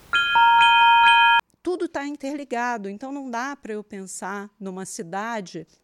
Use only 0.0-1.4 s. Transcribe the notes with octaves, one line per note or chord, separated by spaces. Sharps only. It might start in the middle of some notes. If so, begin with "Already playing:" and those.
F6 G#6 D#7 G7
A#5
F6 G#6 D#7 G7
A#5
F6 G#6 D#7 G7